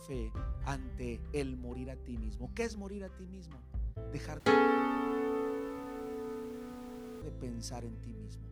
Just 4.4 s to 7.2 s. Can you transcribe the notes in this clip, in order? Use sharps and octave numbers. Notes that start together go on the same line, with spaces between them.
B3 C#4 G#4 A4